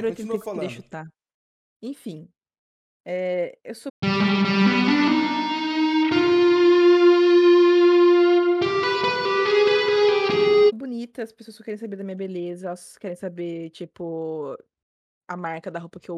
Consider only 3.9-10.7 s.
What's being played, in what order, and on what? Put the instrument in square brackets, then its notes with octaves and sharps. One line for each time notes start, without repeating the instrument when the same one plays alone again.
[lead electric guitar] G3
G#3
G3
G3
B3
D4
D#4
F4
G4
B4
B4
G4
G#4
B4
G#4
G4
G#4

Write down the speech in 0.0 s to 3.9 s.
era 80 que eu queria chutar. Enfim. É, eu sou